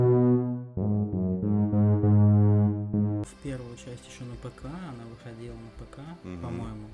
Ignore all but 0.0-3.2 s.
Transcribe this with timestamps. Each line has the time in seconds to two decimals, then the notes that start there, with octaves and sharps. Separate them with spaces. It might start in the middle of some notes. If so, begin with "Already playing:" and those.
Already playing: B2
0.77 F#2
0.82 G#2
1.13 F#2
1.43 G#2
1.73 G#2
2.03 G#2
2.93 G#2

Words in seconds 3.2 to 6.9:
в первую часть еще на ПК, она выходила на ПК, угу. по-моему.